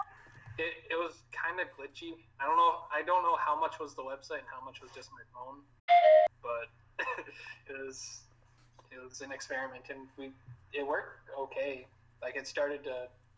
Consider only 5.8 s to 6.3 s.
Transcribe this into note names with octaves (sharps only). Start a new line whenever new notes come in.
F5
D#5